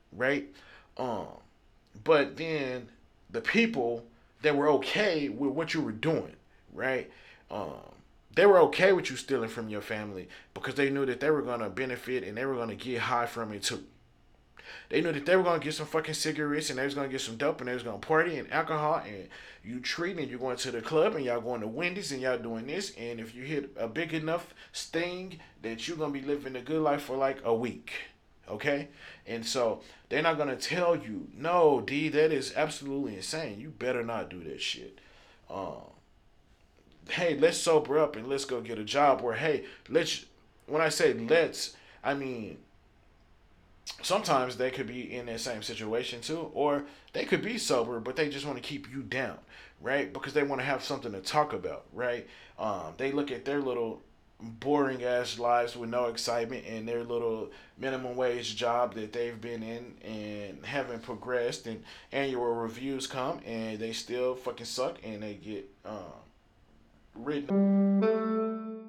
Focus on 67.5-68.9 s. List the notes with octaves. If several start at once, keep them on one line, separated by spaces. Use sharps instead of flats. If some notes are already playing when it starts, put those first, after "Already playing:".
Already playing: G3
A3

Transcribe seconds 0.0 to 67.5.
right? Um, but then the people that were okay with what you were doing, right? Um, they were okay with you stealing from your family because they knew that they were gonna benefit and they were gonna get high from it too. They knew that they were gonna get some fucking cigarettes and they was gonna get some dope and they was gonna party and alcohol and you treating and you going to the club and y'all going to Wendy's and y'all doing this and if you hit a big enough sting that you're gonna be living a good life for like a week. Okay? And so they're not gonna tell you, no, D, that is absolutely insane. You better not do that shit. Um hey, let's sober up and let's go get a job where hey, let's when I say let's, I mean sometimes they could be in that same situation too, or they could be sober, but they just want to keep you down, right? Because they want to have something to talk about, right? Um, they look at their little boring ass lives with no excitement and their little minimum wage job that they've been in and haven't progressed and annual reviews come and they still fucking suck and they get um, written